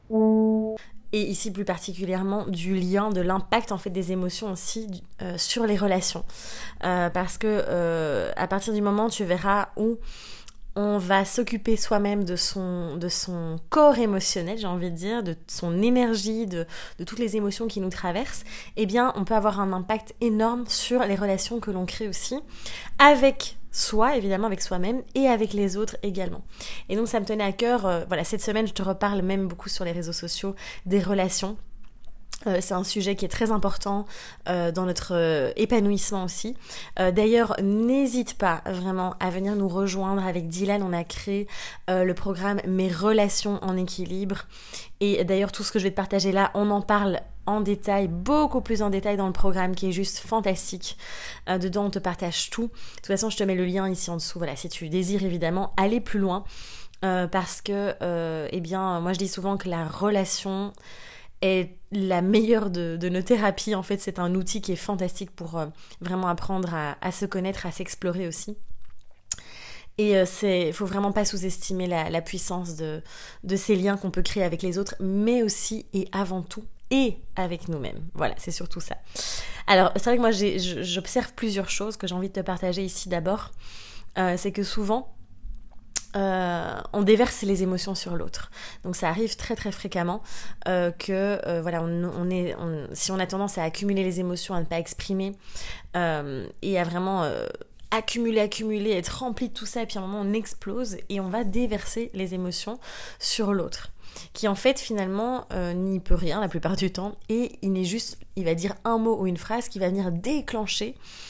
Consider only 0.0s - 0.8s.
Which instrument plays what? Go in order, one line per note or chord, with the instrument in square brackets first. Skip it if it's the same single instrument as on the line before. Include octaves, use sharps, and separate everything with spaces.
[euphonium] A3